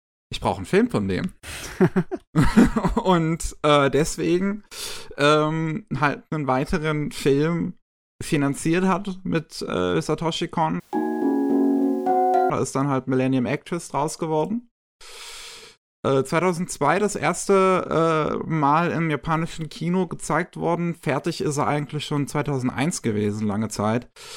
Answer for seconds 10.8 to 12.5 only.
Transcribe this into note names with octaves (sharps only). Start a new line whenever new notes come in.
A#3 D#4 F#4 G#5
C#4 F4 G#4
A#3 C#4 F#4
C4 F#4
C4 F#4 F#5
F#4 F5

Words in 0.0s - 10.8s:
ich brauche einen Film von dem. und äh, deswegen ähm, halt einen weiteren Film finanziert hat mit äh, Satoshi Kon.